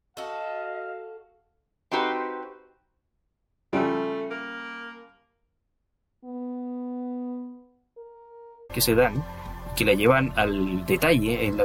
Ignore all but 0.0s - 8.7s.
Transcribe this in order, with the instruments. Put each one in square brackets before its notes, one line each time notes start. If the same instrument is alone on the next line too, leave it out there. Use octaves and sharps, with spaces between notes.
[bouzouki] F#4 A4 [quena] D#5 [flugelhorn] F5
[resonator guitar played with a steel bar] C4 D#4 F#4 G4 B4 C5
[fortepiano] C#3 F3 G3 [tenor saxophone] A3
[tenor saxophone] A#3
[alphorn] B3
A#4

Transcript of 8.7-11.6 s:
que se dan, que la llevan al detalle en la